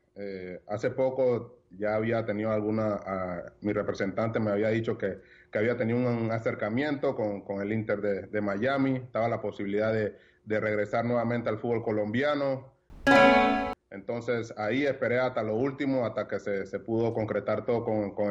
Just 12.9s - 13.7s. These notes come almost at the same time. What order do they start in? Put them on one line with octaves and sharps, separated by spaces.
C#4 B3 A3